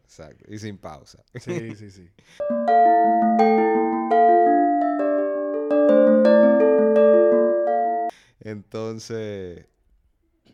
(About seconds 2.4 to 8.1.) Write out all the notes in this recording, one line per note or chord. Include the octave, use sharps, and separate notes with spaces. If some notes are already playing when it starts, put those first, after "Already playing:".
Already playing: D5
A#3
A4 F5
E4
A3
A3
A4 G5
E4
A#3
A#3
A4 F5
F4
D4
D4
D4 E5
G4 D5
G4
D4
A4
D4 D5
A3 C5
A3
E4 D5
C4
A4
A3
A4 D5
F4
A#3
A#3
A4 F5
E4